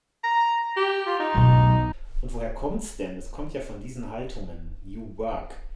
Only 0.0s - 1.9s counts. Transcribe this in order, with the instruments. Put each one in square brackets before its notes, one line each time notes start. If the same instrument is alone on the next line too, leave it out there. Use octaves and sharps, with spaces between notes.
[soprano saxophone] A#5
G4
F4
D#4
[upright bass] B1 B2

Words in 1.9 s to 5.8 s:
Und woher kommt es denn? Es kommt ja von diesen Haltungen, New Work.